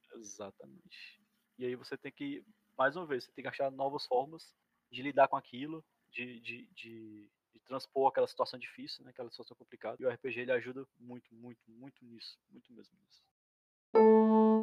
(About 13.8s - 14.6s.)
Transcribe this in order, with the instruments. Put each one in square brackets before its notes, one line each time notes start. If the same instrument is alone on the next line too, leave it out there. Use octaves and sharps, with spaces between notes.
[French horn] A3 [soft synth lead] A4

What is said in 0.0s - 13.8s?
Exatamente. E aí você tem que, mais uma vez, você tem que achar novas formas de lidar com aquilo, de, de, de de transpor aquela situação difícil, né, aquela situação complicada. E o RPG ele ajuda muito, muito, muito nisso, muito mesmo nisso.